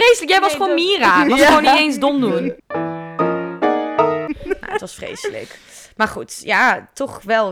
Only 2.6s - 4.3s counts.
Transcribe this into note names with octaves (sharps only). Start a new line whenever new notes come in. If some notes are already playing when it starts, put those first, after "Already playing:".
E3 D5
F3 C#4 A#4 D#5 D#6
A#3 D#4 G#4 D5 F#5
D#3 A4 A#4 E5 A#5 D#6